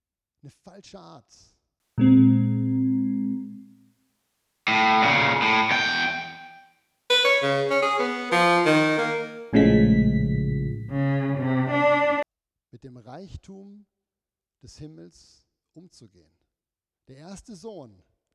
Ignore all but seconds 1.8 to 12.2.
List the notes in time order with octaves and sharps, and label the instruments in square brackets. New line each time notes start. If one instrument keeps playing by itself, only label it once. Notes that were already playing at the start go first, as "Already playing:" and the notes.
[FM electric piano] A#2 G#3 C4
[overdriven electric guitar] A2
A#2 C#3
A2
E2 G5
[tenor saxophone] B4
C#5
C#3
C#4
G#4
B3
F3
D#3
A#3
[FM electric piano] A#1 A2 C#3 F3 G#3 B6
[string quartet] C#3
C3
D4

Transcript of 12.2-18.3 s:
mit dem Reichtum des Himmels umzugehen. Der erste Sohn